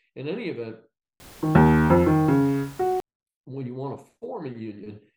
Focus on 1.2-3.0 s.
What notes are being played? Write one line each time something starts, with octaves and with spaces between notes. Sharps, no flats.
D#3
D#2
F2
D#3
C#3
F#4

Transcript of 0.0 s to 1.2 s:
In any event,